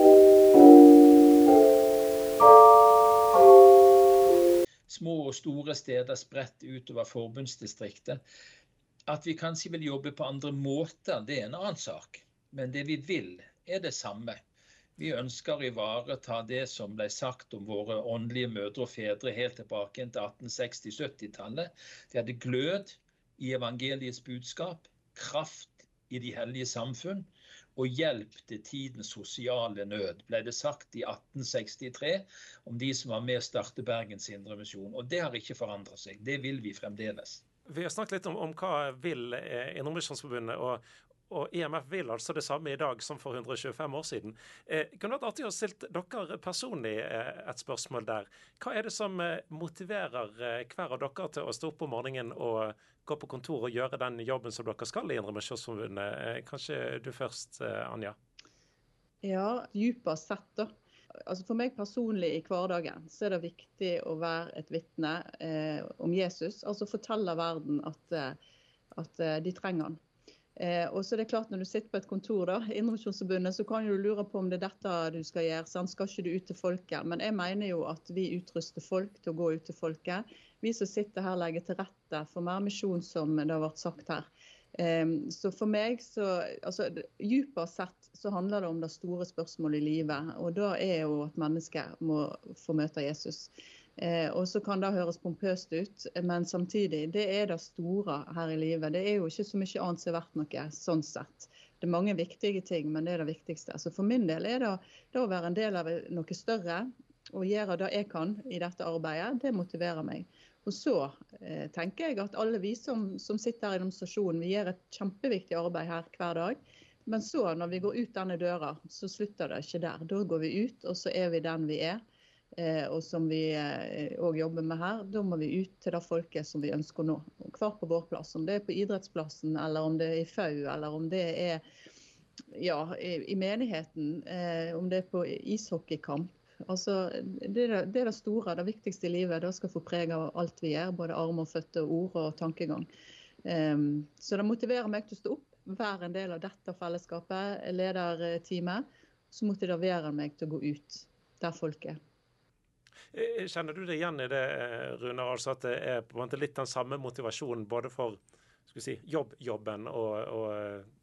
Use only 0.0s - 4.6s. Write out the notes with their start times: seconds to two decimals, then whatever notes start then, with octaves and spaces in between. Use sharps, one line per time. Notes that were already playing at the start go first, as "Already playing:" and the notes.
Already playing: D#4 G4 B4 D#5 G5
0.54 D4 F4 A#4 C#5 F#5
1.47 A4 C5 E5 G5
2.40 A4 D5 F5 A#5 D6
3.33 G4 C5 F5 A5 C#6
4.26 F4 G#4 C5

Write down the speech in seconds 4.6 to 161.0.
små og store steder spredt utover forbundsdistriktet. At vi kanskje vil jobbe på andre måter, det er en annen sak. Men det vi vil, er det samme. Vi ønsker å ivareta det som ble sagt om våre åndelige mødre og fedre helt tilbake til 1860-70-tallet. De hadde glød i evangeliets budskap, kraft i de hellige samfunn og hjelp til tidens sosiale nød, ble det sagt i 1863 om de som var med å starte Bergens Indremisjon. Og det har ikke forandret seg. Det vil vi fremdeles. Vi har snakket litt om, om hva vil eh, Indremisjonsforbundet, og, og IMF vil altså det samme i dag som for 125 år siden. Eh, kunne vært artig å stille dere personlig eh, et spørsmål der. Hva er det som eh, motiverer eh, hver av dere til å stå opp om morgenen og gå på kontor og gjøre den jobben som dere skal i Indremisjonsforbundet? Eh, kanskje du først, eh, Anja? Ja, dypest sett, da. Altså For meg personlig i hverdagen så er det viktig å være et vitne om Jesus. Altså fortelle verden at, at de trenger han. Eh, og så er det klart Når du sitter på et kontor da, så kan du lure på om det er dette du skal gjøre. Sant? Skal ikke du ut til folket? Men jeg mener jo at vi utruster folk til å gå ut til folket. Vi som sitter her legger til rette for mer misjon, som det har vært sagt her. Eh, så for meg, så altså, Dypere sett så handler det om det store spørsmålet i livet. Og da er jo at mennesket må få møte Jesus. Eh, og så kan det høres pompøst ut, men samtidig, det er det store her i livet. Det er jo ikke så mye annet som er verdt noe, sånn sett. Det er mange viktige ting, men det er det viktigste. Så for min del er det, det å være en del av noe større og gjøre det jeg kan i dette arbeidet, det motiverer meg. Og så eh, tenker jeg at alle vi som, som sitter her i demonstrasjonen, vi gjør et kjempeviktig arbeid her hver dag. Men så, når vi går ut denne døra, så slutter det ikke der. Da går vi ut, og så er vi den vi er. Eh, og som vi òg eh, jobber med her, da må vi ut til det folket som vi ønsker nå. Hver på vår plass. Om det er på idrettsplassen, eller om det er i FAU, eller om det er ja, i, menigheten, eh, om det er på ishockeykamp. Altså, det, er det, store, det viktigste i livet. Det skal få preg av alt vi gjør, både armer, føtter, ord og tankegang. Um, så det motiverer meg til å stå opp, være en del av dette fellesskapet, lederteamet. Så motiverer meg til å gå ut der folk er. Eh, kjenner du det igjen i det, eh, Runar, altså at det er på en måte litt den samme motivasjonen både for skal vi si, jobb, jobben og, og eh,